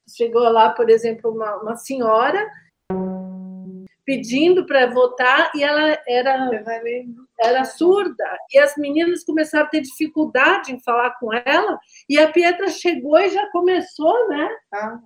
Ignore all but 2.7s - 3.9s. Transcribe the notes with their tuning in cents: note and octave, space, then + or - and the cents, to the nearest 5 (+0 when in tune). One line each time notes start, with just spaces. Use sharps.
F#3 +20